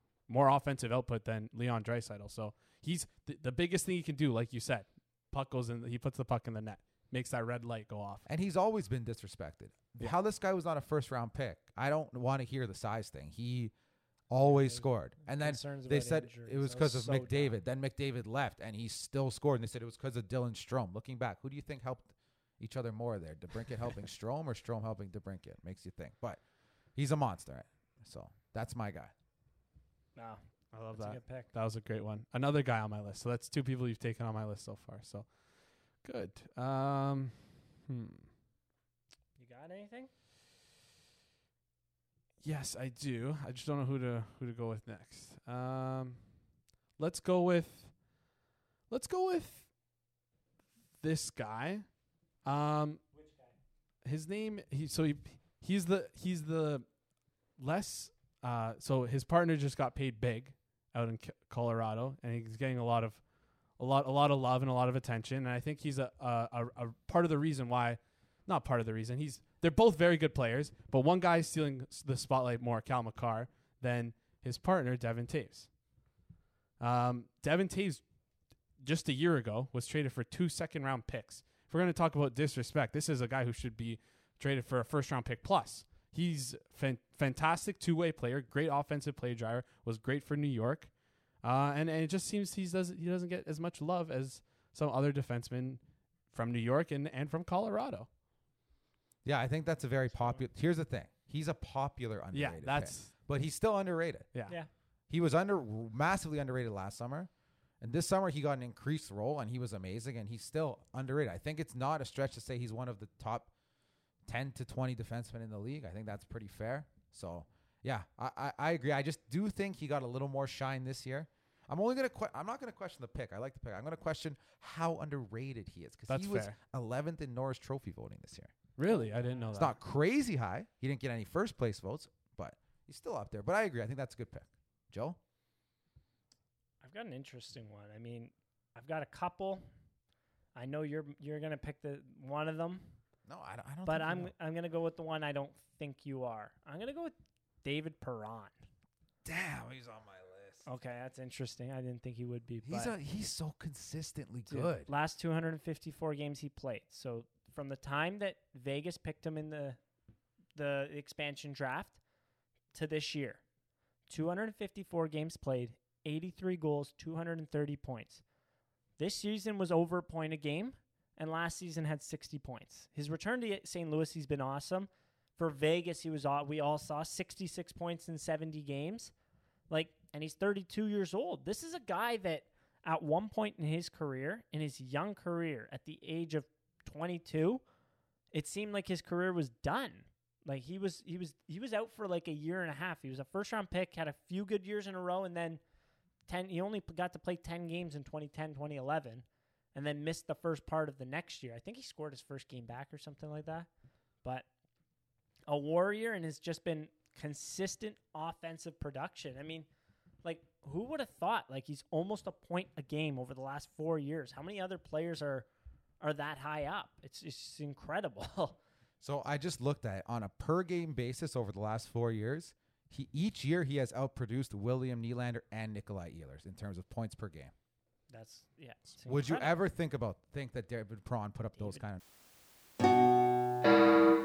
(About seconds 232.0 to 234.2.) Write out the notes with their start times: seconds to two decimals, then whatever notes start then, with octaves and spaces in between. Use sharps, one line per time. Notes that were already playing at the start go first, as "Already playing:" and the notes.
232.80 B2 F#4
233.64 E4 A#4 D5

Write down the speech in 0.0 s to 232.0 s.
more offensive output than Leon Draisaitl. So he's the, the biggest thing he can do. Like you said, puck goes in. He puts the puck in the net, makes that red light go off. And he's always been disrespected. How this guy was not a first round pick, I don't want to hear the size thing. He always scored. And then they said injuries. it was because of so McDavid. Then McDavid left and he still scored. And they said it was because of Dylan Strome. Looking back, who do you think helped each other more there? DeBrincat helping Strome or Strome helping DeBrincat? Makes you think. But he's a monster. So that's my guy. No, I love that's that. good pick. That was a great one. Another guy on my list. So that's two people you've taken on my list so far. So good. Um, hmm. You got anything? Yes, I do. I just don't know who to who to go with next. Um, let's go with let's go with this guy. Um, Which guy? his name he so he he's the he's the less uh so his partner just got paid big out in Colorado and he's getting a lot of a lot a lot of love and a lot of attention and I think he's a a, a, a part of the reason why not part of the reason he's they're both very good players but one guy's stealing the spotlight more Cale Makar than his partner Devon Toews. Um, Devon Toews just a year ago was traded for two second round picks. If we're going to talk about disrespect, this is a guy who should be traded for a first round pick plus. He's fan- fantastic two way player, great offensive play driver, was great for New York, uh, and, and it just seems he doesn't he doesn't get as much love as some other defensemen from New York and, and from Colorado. Yeah, I think that's a very popular. Here's the thing: he's a popular underrated. Yeah, pick, that's but he's still underrated. yeah. Yeah. He was under massively underrated last summer, and this summer he got an increased role, and he was amazing, and he's still underrated. I think it's not a stretch to say he's one of the top ten to twenty defensemen in the league. I think that's pretty fair. So yeah, I, I, I agree. I just do think he got a little more shine this year. I'm only gonna. Que- I'm not gonna question the pick. I like the pick. I'm gonna question how underrated he is because he was fair. 11th in Norris Trophy voting this year. Really, I didn't know It's that. not crazy high. He didn't get any first place votes, but he's still up there. But I agree. I think that's a good pick. Joe? I've got an interesting one. I mean, I've got a couple. I know you're you're gonna pick the one of them, No, I don't. I don't but think you I'm know. I'm gonna go with the one I don't think you are. I'm gonna go with David Perron. Damn, he's on my list. Okay, that's interesting. I didn't think he would be. He's but a he's so consistently good. Last 254 games he played. So from the time that Vegas picked him in the the expansion draft to this year, 254 games played, 83 goals, 230 points. This season was over a point a game, and last season had 60 points. His return to St. Louis, he's been awesome. For Vegas, he was all, we all saw 66 points in 70 games. Like, and he's 32 years old. This is a guy that at one point in his career, in his young career, at the age of 22, it seemed like his career was done. Like he was he was he was out for like a year and a half. He was a first round pick, had a few good years in a row and then 10 he only got to play 10 games in 2010, 2011 and then missed the first part of the next year. I think he scored his first game back or something like that. But a warrior and has just been consistent offensive production. I mean, like who would have thought like he's almost a point a game over the last 4 years. How many other players are are that high up? It's it's incredible. So I just looked at it on a per game basis over the last four years. He each year he has outproduced William Nylander and Nikolai Ehlers in terms of points per game. That's yeah. it's Would you ever think about think that David Perron put up those kind of